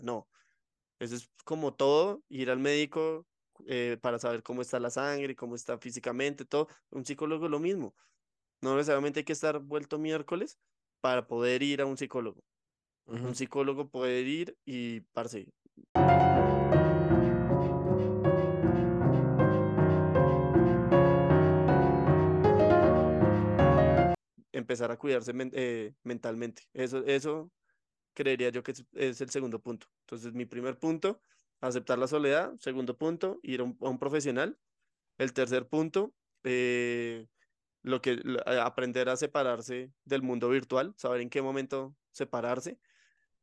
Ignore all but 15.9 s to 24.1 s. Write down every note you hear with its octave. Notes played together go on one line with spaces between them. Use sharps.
F#2 C#3 F3 F#5
F5
F#5
C#2 C#3 F#3
F2 D#3 F#3 D#5
C2 A#2 F3
F2 C#3 F#3
G#2 F#3
F2 D#3 F#3 C#5
C2 A#2 F3
C2 C3 D#3 F#3
G#2 D#3 F#3 C5
F#2 D#3 F#3
D#2 C#3 F#3 C5
C2 A#2 F3
F2 C#3 F3 C#5
F#2 D#3 F#3
C#2 C#3 F3 F#4
F#2 D#3 F#3
G#2 F#3 G#4
D#4
F4
D#2 D#3 F#3 D#4
G#2 F3
D#2 C#3 F#3 C#5
D#5
F3 F5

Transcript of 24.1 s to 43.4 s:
empezar a cuidarse men- eh, mentalmente. Eso, eso creería yo que es, es el segundo punto. Entonces, mi primer punto, aceptar la soledad. Segundo punto, ir a un, a un profesional. El tercer punto, eh, lo que, a- aprender a separarse del mundo virtual, saber en qué momento separarse.